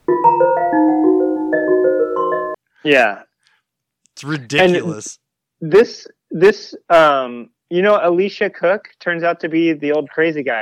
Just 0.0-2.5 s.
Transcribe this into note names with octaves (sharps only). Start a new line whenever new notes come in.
F4
A#5
C5
F5
D#4
F#5
F#4
C5
D#4
D#5
F#4
C5
A#4
C6
D#5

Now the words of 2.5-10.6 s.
Yeah. It's ridiculous. This, this, um, you know, Elisha Cook turns out to be the old crazy guy.